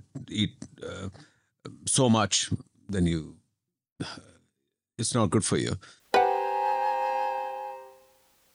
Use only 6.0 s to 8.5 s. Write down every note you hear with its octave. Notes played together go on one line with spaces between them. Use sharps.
G4 B4 C5 F#5 G#5 A#5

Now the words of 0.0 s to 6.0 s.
eat uh, so much, then you it's not good for you.